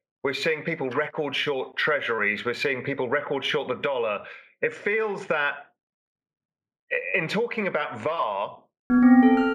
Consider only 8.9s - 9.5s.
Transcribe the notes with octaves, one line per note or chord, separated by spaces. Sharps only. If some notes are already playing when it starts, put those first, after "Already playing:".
Already playing: B3
C4
A4
F6